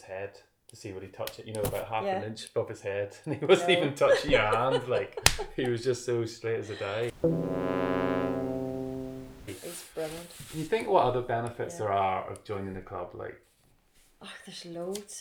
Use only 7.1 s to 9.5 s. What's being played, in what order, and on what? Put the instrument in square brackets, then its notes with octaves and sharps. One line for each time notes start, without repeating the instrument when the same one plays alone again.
[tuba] F#2 [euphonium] C3 [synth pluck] E3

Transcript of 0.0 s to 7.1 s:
head to see would he touched it. You know, about half Yeah. an inch above his head, and he wasn't even touching your hand. Like he was just so straight as a die.